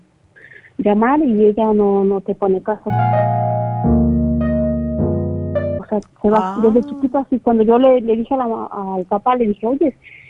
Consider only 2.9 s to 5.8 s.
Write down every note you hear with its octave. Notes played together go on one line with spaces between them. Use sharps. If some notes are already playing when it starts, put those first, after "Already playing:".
Already playing: A#2 F3 G#3 F#5 G#5
F5
D#5
D2 D3 F3 A#3
D#5
F#2 D3 F3 G#3 B3
D5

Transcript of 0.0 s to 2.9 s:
llamar y ella no, no te pone caso.